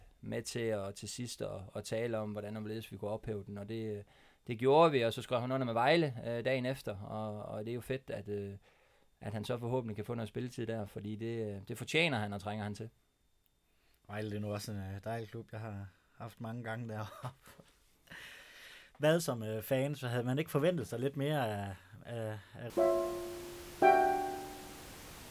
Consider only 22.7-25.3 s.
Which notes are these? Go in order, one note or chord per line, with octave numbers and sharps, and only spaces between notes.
F4 C#5 E5
D4 F#4 G4 E5 G5